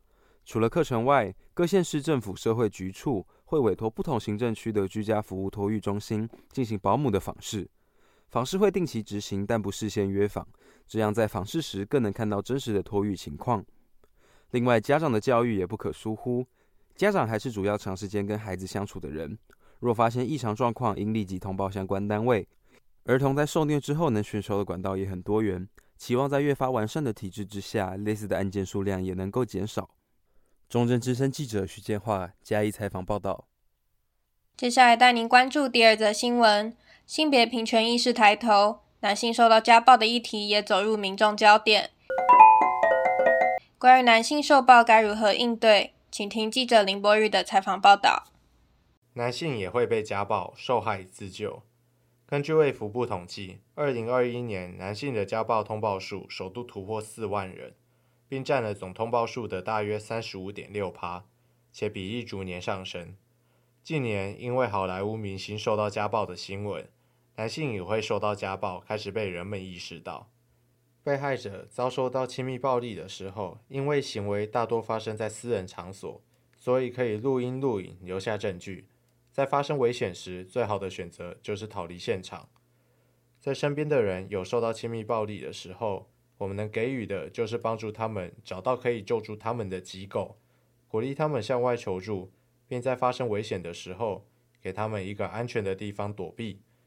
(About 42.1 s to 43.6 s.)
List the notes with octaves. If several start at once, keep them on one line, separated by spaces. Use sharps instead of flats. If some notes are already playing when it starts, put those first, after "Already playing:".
Already playing: C5
F#5
F#4 B5
A5
F#4 F#5
E5
C5
F#5
C5
E5
F#5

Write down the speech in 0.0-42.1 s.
除了课程外，各县市政府社会局处，会委托不同行政区的居家服务托育中心进行保姆的访视，访视会定期执行，但不事先约访，这样在访视时更能看到真实的托育情况。另外，家长的教育也不可疏忽，家长还是主要长时间跟孩子相处的人，若发现异常状况，应立即通报相关单位。儿童在受虐之后能寻求的管道也很多元，期望在越发完善的体制之下，类似的案件数量也能够减少。中正之声记者徐建华加以采访报道。接下来带您关注第二则新闻：性别平权意识抬头，男性受到家暴的议题也走入民众焦点。